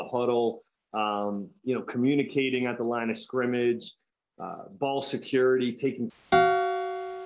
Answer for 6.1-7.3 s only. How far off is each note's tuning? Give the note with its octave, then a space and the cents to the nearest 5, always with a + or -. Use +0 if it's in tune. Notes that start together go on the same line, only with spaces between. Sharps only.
F#4 +25 F5 +0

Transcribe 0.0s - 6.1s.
the huddle. Um, you know, communicating at the line of scrimmage, uh, ball security, taking